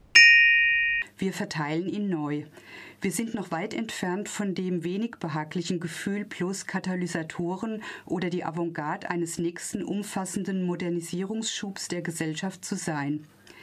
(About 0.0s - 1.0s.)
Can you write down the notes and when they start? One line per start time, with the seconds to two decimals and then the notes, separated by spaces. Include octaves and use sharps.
0.15 A#6 D7 D#7 F7